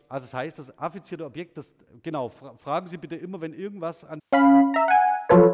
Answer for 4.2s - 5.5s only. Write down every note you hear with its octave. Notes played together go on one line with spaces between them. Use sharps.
C#4 F5 B5
E5 A#5
F#5 G#5
F3 F#3 F4 A4 B4 C#5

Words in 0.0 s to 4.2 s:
Also das heißt, das affizierte Objekt, das, genau, fragen Sie bitte immer, wenn irgendwas an